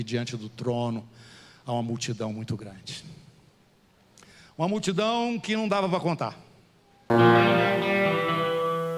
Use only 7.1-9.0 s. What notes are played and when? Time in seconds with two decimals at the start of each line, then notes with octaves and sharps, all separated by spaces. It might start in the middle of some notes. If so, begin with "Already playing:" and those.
Already playing: A#2
7.19 F3
7.35 G3
7.47 F3
7.58 G3
7.82 G3
8.05 E3
8.28 E3